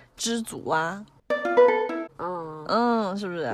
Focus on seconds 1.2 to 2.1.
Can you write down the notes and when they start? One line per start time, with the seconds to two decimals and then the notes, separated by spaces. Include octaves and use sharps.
1.30 D5
1.45 F4
1.57 B4
1.68 A4
1.89 E4